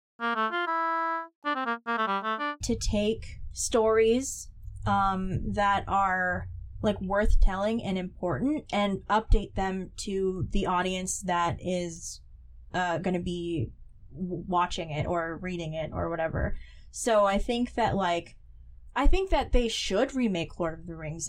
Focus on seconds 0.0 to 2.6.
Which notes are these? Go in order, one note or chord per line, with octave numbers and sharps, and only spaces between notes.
A#3
A3
F4
E4
D4
C4
A#3
A#3
A3
G3
A3
D4